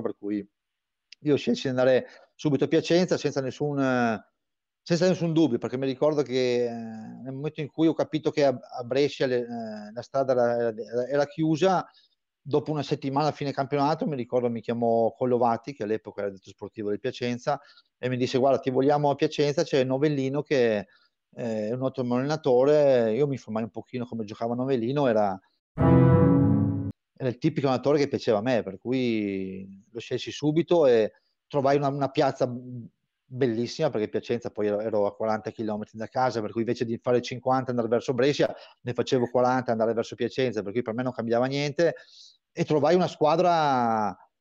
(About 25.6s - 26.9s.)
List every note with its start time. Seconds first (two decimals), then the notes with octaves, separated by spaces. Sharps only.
25.79 F2 C3 E3
26.10 F#2 C#3
26.41 G#2